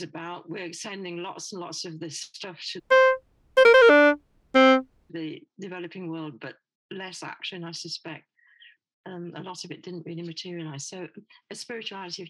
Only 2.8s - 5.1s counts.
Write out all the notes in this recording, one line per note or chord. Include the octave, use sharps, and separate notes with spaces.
C5
C5
A#4
C5
A#4
D4
C4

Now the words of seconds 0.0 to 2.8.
about we're sending lots and lots of this stuff to